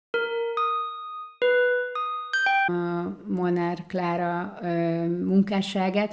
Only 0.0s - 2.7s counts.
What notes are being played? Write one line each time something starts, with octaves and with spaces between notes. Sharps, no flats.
A#4
D#6
B4
D#6
G6
G5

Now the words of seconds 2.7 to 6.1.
a Molnár Klára munkásságát,